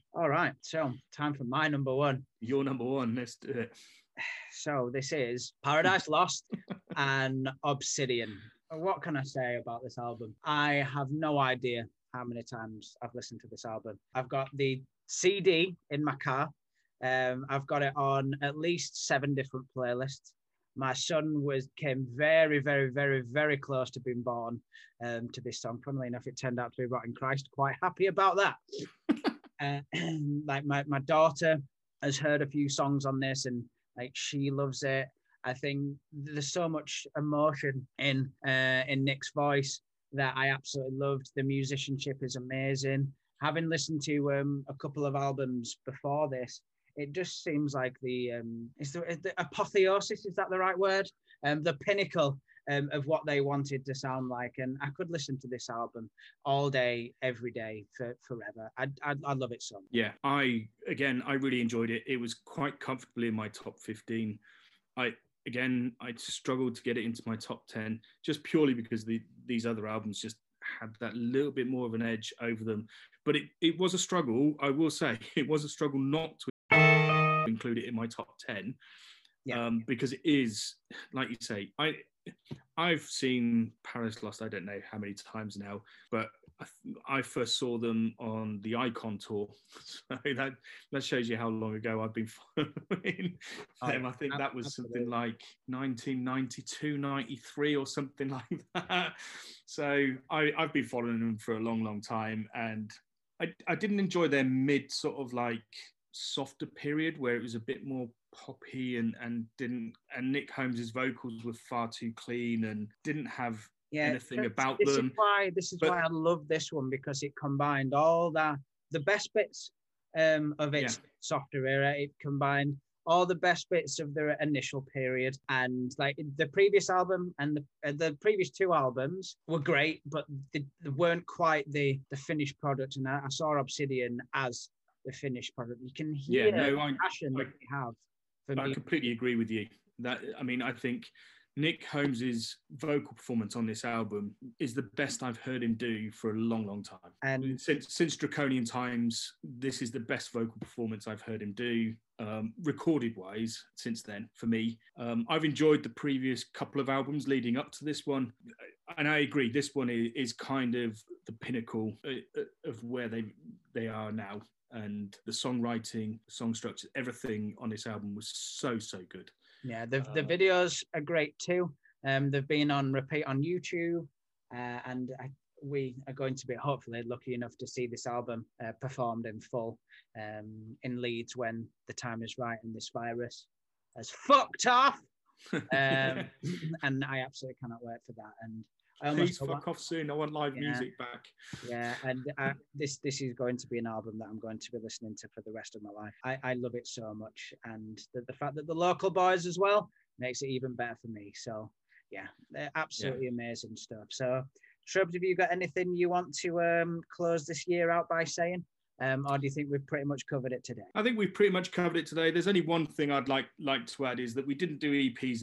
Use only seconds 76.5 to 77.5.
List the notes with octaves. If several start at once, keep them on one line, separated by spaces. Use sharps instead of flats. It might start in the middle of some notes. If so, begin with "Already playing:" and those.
D#3 A4 E5
D#5